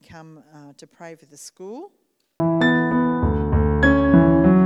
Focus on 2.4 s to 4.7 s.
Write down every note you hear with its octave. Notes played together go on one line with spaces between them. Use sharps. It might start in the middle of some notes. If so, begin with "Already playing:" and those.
Already playing: E3 E4
B3 A6
B3
D2
D2
C#4 G#6
E3
F#3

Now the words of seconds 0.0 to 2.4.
come uh, to pray for the school,